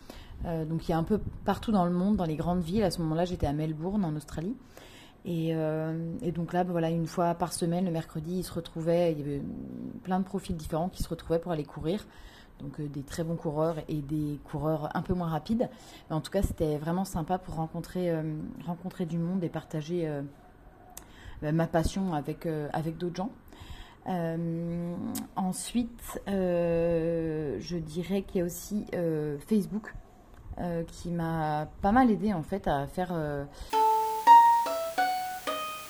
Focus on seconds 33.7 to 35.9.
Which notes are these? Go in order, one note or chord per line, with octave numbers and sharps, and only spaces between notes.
A4
A#5
E5
F#5
D#5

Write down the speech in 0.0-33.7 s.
donc il y a un peu partout dans le monde, dans les grandes villes. À ce moment-là, j'étais à Melbourne, en Australie. Et, euh, donc là, ben voilà, une fois par semaine, le mercredi, ils se retrouvaient, il y avait plein de profils différents qui se retrouvaient pour aller courir. Donc euh, des très bons coureurs et des coureurs un peu moins rapides. En tout cas, c'était vraiment sympa pour rencontrer, euh, rencontrer du monde et partager euh, ben, ma passion avec, avec d'autres gens. Ensuite, je dirais qu'il y a aussi Facebook euh, qui m'a pas mal aidé en fait à faire euh,